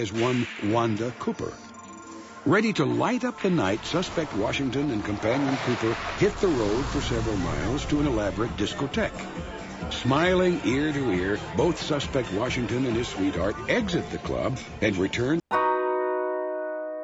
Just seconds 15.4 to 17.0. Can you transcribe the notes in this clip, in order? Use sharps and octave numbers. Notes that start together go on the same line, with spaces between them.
D#4 F#4 B4 A#5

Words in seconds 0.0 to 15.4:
as one Wanda Cooper. Ready to light up the night, suspect Washington and companion Cooper hit the road for several miles to an elaborate discotheque. Smiling ear to ear, both suspect Washington and his sweetheart exit the club and return